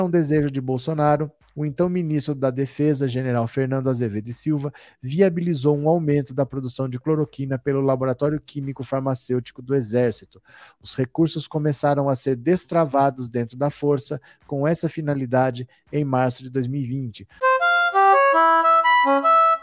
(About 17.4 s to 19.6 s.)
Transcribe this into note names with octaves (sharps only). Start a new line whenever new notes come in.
C5
F5
G4
C#5
E4
E5
B5
C#4
E5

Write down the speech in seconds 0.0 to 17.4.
a um desejo de Bolsonaro, o então ministro da Defesa, general Fernando Azevedo e Silva, viabilizou um aumento da produção de cloroquina pelo Laboratório Químico Farmacêutico do Exército. Os recursos começaram a ser destravados dentro da força com essa finalidade em março de 2020.